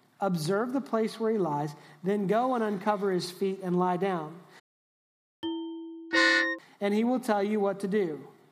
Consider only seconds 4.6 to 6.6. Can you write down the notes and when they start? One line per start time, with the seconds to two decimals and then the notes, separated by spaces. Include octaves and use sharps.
5.43 E4 G7
6.13 G3 D4 E4 F#4 C5 C6 A#6